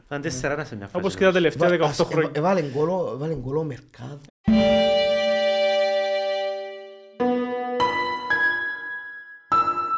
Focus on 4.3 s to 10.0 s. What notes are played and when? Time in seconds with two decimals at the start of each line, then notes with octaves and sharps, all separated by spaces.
4.48 A3 G4 D5
7.20 B3
7.80 B5
8.30 G#6
9.52 E6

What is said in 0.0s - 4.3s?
ήταν 4-1 σε μια φάση. Όπως και τα τελευταία 18 Έβα- χρόνια. Έβαλε γκολ ο- έβαλε γκολ ο Μερκάδο.